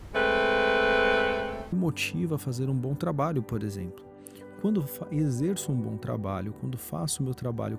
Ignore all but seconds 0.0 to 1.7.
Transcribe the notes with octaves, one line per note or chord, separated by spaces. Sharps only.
G#3 A3 C4 B4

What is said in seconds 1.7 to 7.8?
motiva a fazer um bom trabalho, por exemplo. Quando exerço um bom trabalho, quando faço o meu trabalho